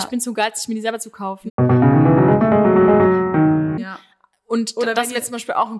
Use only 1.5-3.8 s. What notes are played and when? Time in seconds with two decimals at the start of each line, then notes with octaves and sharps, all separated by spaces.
1.58 B2
1.69 B2
1.82 C#3
1.93 D#3
2.05 E3
2.17 F#3
2.28 G#3
2.41 A3
2.52 G#3
2.65 F#3
2.76 F#3
2.88 G#3
3.00 F#3
3.34 D#3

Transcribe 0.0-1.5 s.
ich bin zu geizig, mir die selber zu kaufen.